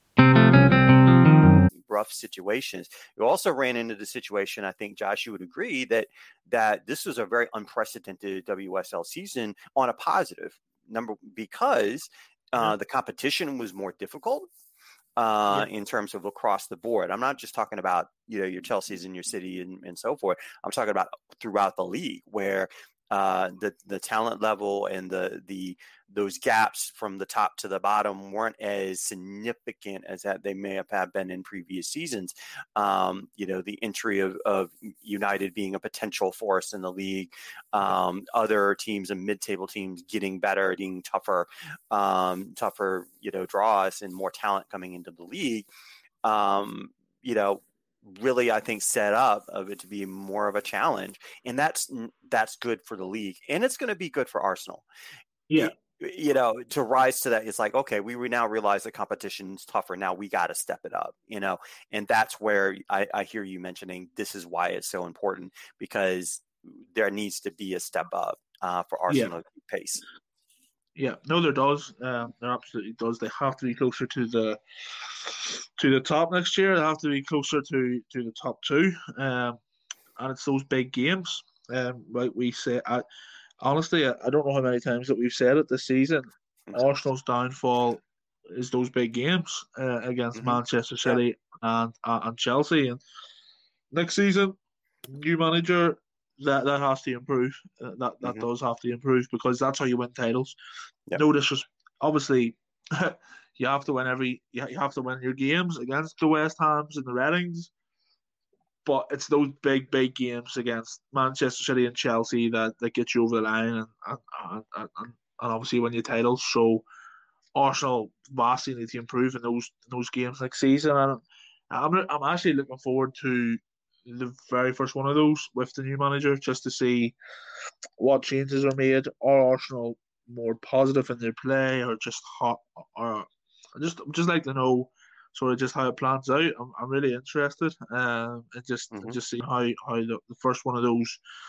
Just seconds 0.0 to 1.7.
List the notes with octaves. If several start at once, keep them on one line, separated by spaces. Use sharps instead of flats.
C3 C4
F3 A3
C2 C#4
C2 C4
C3
F3
D#3
F#2